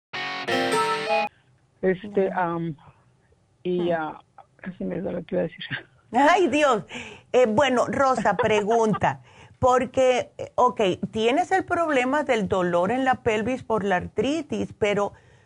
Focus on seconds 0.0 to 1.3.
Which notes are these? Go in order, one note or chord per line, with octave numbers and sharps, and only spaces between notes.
C#3 F#4
A#2 D#3 G3 C4
A4 A#5 D6 E6
A3 D#5 E5 G#5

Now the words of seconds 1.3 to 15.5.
Este, y... Uh, Casi me da lo que iba a decir. Ay, Dios. Eh, bueno, Rosa, pregunta. Porque, eh, ok, tienes el problema del dolor en la pelvis por la artritis, pero